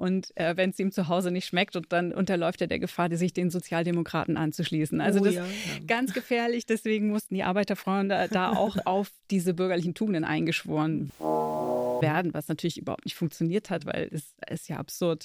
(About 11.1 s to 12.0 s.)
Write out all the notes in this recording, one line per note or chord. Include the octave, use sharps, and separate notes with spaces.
D#2
B2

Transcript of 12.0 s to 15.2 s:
werden, was natürlich überhaupt nicht funktioniert funktioniert hat, weil es ist ja absurd.